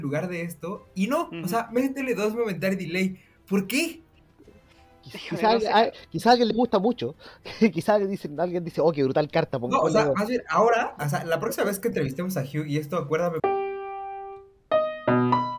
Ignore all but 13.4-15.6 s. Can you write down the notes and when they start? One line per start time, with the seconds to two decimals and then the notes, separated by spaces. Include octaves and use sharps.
13.44 G4
14.71 D#5
15.08 B2
15.32 B5